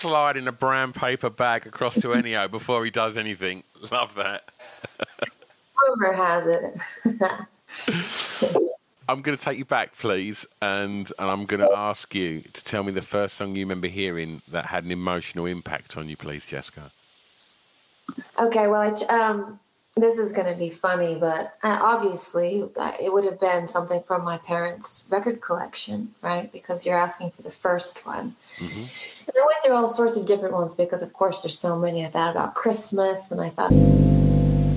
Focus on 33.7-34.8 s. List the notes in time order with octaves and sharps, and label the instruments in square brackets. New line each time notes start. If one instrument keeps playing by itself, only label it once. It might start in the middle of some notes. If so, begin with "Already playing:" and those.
Already playing: [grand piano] G1 G2 D#3 C4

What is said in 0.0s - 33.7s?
sliding a brown paper bag across to Ennio before he does anything. Love that. Rumor has it. I'm going to take you back, please, and and I'm going to ask you to tell me the first song you remember hearing that had an emotional impact on you, please, Jesca. Okay, well, it's um, this is going to be funny, but uh, obviously uh, it would have been something from my parents' record collection, right? Because you're asking for the first one. Mm-hmm. And I went through all sorts of different ones because, of course, there's so many. I thought about Christmas, and I thought